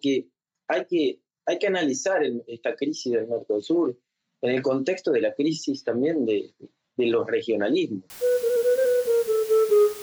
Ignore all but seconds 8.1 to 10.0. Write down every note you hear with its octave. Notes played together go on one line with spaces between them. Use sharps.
B4
A#4
B4
A#4
B4
C5
B4
A#4
A4
A4
G#4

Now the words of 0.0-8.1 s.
que hay que, hay que esta crisis del Mercosur en el contexto de la crisis también de, de los regionalismos